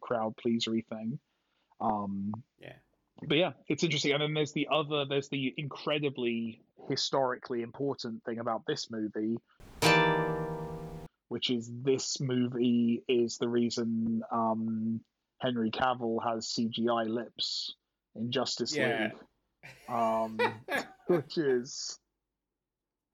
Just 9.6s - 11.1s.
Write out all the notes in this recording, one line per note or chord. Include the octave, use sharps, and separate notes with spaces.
D#3 E3 A#3 G4 D5 A5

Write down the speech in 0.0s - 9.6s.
crowd pleasery thing um Yeah. but yeah, it's interesting. And then there's the other, there's the incredibly historically important thing about this movie,